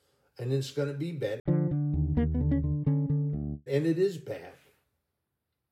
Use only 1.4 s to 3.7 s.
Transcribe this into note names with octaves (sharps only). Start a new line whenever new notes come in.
D3 F3
D3
D#2
D#2 A#3
B3
D3
C#4
D3
D3 C#4
D3
D2